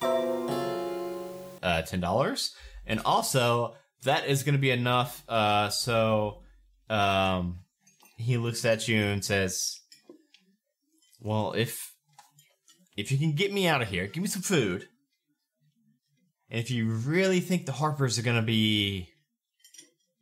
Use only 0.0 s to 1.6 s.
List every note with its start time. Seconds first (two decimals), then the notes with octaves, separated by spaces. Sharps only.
0.01 B2 F4 C5 E5 A#5 D6
0.48 C#3 F#3 A4